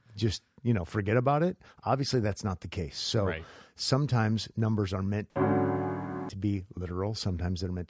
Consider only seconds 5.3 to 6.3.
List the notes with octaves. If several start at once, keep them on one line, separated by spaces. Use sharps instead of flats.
G#1 F#2 D3 F#3 C#4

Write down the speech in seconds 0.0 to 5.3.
just, you know, forget about it. Obviously, that's not the case. So Right. sometimes numbers are meant